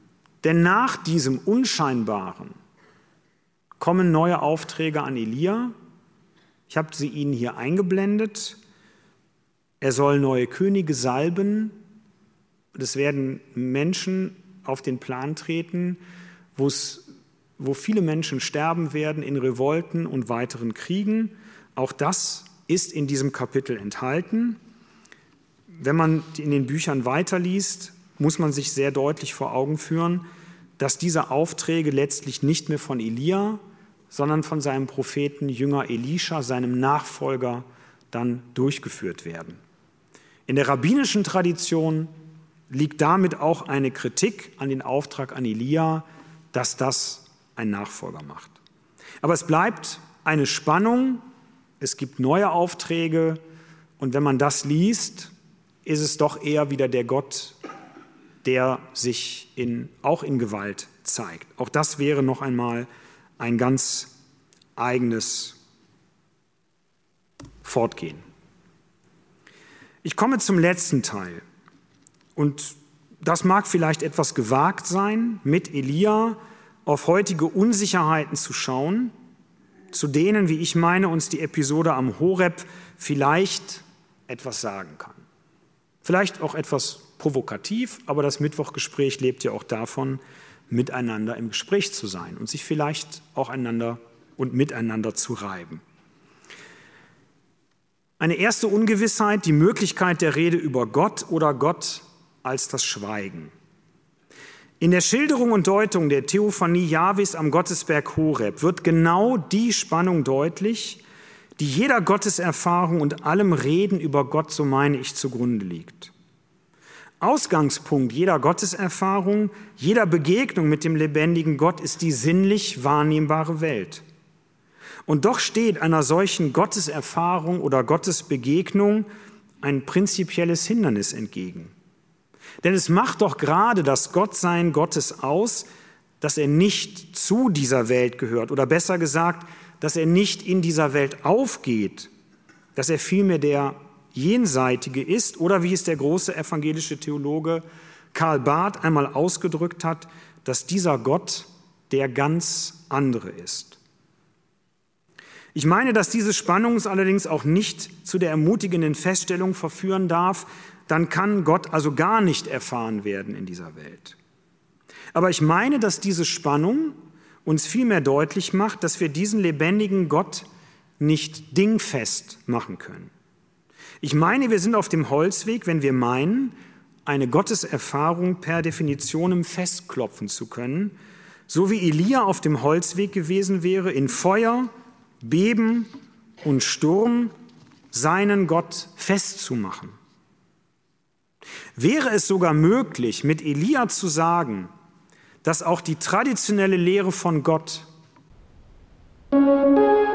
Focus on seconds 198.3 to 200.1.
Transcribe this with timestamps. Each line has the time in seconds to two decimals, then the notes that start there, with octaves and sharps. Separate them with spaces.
199.32 C#4
199.76 G#4